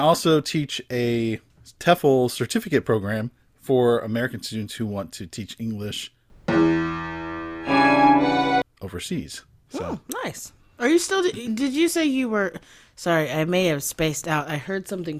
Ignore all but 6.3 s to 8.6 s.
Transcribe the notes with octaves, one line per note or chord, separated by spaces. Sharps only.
E2
C#3 E3 G3 D4 G#5
B4 F#5